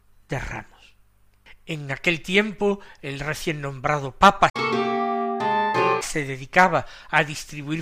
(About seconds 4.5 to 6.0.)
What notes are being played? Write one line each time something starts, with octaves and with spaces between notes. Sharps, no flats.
A#3 A4 C#6
A#3 G4
G#3 A5
F3 F#3 G4 A4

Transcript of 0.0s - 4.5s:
de Ramos. En aquel tiempo el recién nombrado Papa